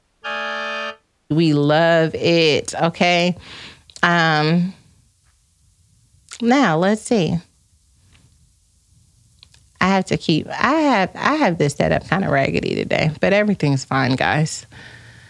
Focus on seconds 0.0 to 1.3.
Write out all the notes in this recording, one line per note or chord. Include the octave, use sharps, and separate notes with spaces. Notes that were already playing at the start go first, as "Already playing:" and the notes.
A3 D5 G#5 D#6 F6 G6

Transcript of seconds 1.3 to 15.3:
We love it. Okay. Um, now let's see. I have to keep I have I have this set up kind of raggedy today, but everything's fine, guys.